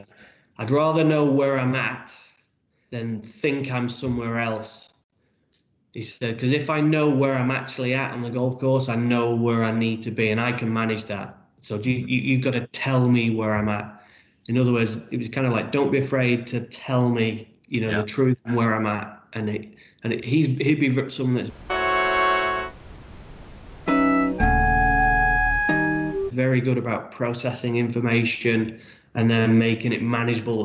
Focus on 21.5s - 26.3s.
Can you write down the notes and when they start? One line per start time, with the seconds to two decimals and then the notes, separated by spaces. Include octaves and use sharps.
21.70 A3 E4 F#4 C5 C#5
23.88 F#3 C#4 D#4 B4 E5
24.40 D#1 C#3 A3 C#4 F#5 G#5
25.69 D#3 G3 D#4
26.12 G4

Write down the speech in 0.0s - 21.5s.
Uh, I'd rather know where I'm at than think I'm somewhere else. He said, because if I know where I'm actually at on the golf course, I know where I need to be and I can manage that. So you, you, you've got to tell me where I'm at. In other words, it was kind of like, don't be afraid to tell me you know Yeah. the truth and where I'm at, and it, and it, he's he'd be someone that's